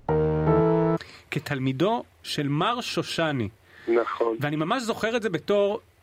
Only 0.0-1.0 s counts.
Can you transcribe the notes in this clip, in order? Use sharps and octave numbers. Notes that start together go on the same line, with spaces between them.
D#2 A#4
E3 A4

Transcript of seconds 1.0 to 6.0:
כתלמידו של מר שושני. נכון. ואני ממש זוכר את זה בתור...